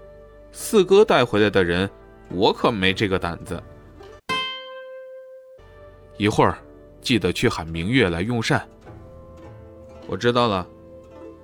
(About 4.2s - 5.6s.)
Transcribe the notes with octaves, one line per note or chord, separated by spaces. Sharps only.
C5